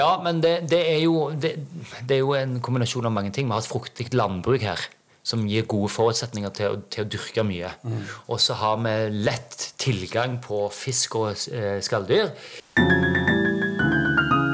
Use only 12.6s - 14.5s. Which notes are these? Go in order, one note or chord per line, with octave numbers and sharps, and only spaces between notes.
F2 C#3 F#3 A6
G#6
G#6
A6
A2 E3 G3 A6
G#6
G#6
D2 C#3 E3 F#6
G6
F#6
F6
C#3 E3 D#6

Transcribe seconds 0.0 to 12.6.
Ja, men det, det, er jo, det, det er jo en kombinasjon av mange ting. Vi har et fruktig landbruk her som gir gode forutsetninger til, til å dyrke mye. Og så har vi lett tilgang på fisk og eh, skalldyr.